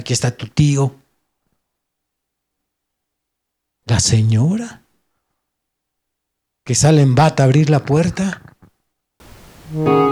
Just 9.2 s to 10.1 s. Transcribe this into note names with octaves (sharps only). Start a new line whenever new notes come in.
D#3
C#3 F#4 G#4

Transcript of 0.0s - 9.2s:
Aquí está tu tío. La señora que sale en bata a abrir la puerta